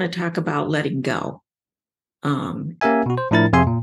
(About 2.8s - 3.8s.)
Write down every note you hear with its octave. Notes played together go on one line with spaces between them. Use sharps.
A#3 C#4 G4 A#4 E5 G#5
B2 F#4
C5
A2 F3 D4 E4 A#4 A6
F2 C3 G#4 E5 G#5 C6
A#2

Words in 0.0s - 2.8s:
to talk about letting go um,